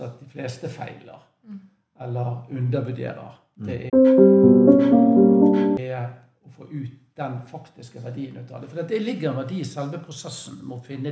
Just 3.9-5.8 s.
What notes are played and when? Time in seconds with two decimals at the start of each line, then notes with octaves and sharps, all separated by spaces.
3.93 C4
4.18 G3
4.43 B2
4.67 C#4
4.91 A#3
5.16 G3
5.42 D4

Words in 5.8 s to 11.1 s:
er å få ut den faktiske verdien ut av det. For det ligger en verdi i selve prosessen med å finne